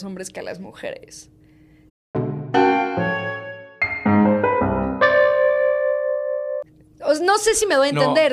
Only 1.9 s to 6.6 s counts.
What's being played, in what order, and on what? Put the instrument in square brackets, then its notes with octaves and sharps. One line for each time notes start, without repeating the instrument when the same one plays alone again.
[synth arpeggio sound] B2 D3 G#3
[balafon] C#4 A#4 A5 [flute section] F4 G5 [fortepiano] F#4
[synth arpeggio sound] A2 F3 [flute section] A4 C#5
[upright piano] C7
G#2
C5
B4
C2
[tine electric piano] C5 D5 A6